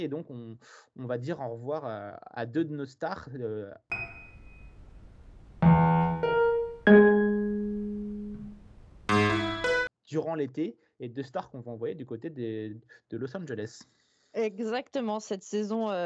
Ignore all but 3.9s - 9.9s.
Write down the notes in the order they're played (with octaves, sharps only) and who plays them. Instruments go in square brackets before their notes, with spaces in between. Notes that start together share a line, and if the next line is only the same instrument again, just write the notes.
[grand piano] D#7
E2
A#4
[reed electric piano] G#3 G#6
[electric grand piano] G#2
E4
B4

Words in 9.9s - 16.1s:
durant l'été et deux stars qu'on va envoyer du côté de Los Angeles. Exactement, cette saison